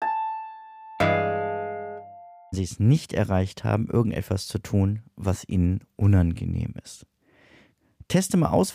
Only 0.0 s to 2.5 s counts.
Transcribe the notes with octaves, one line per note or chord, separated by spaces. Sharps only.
A5
G2 E3 G#3 F5